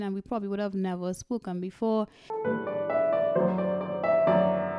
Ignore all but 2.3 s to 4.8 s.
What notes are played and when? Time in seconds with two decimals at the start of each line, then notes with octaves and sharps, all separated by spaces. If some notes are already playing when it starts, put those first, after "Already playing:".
Already playing: A4
2.44 A2 G3 B4
2.67 D5
2.90 E5
3.13 D5
3.35 F#2 F#3 C5
3.58 D5
3.81 D5
4.04 E5
4.27 F#2 F#3 D5